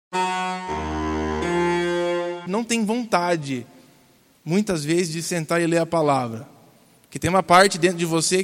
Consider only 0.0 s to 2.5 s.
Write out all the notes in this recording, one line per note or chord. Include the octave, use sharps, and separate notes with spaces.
F#3
D#2
F3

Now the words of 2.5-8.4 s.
não tem vontade, muitas vezes, de sentar e ler a palavra. Que tem uma parte dentro de você